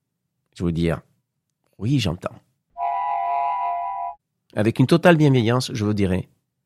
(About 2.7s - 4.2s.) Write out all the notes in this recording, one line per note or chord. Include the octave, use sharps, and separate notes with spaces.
F5 G5 G#5 B5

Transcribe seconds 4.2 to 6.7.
Avec une totale bienveillance, je vous dirais,